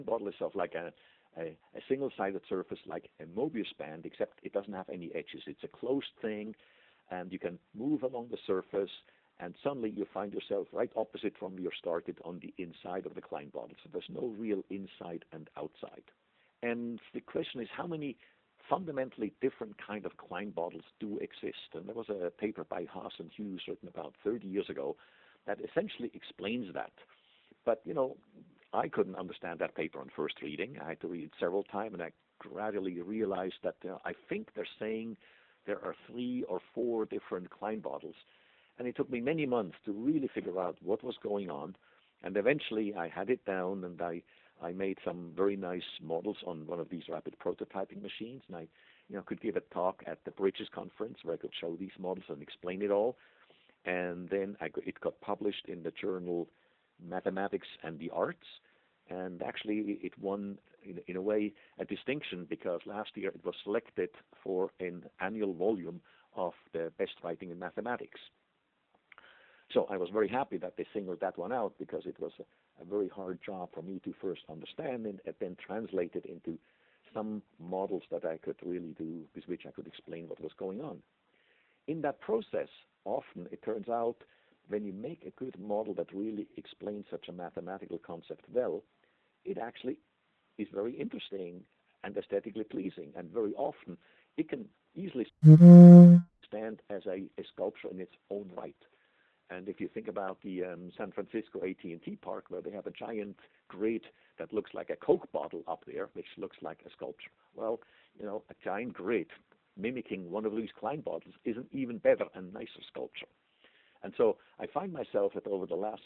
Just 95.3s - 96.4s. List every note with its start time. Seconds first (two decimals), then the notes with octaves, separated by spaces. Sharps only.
95.43 D#3
95.59 F3